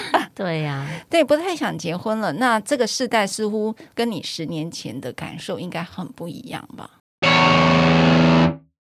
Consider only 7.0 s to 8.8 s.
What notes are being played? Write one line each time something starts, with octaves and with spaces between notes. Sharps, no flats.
E2 C#5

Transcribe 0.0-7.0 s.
对呀、啊，对，不太想结婚了。那这个世代似乎跟你十年前的感受应该很不一样吧？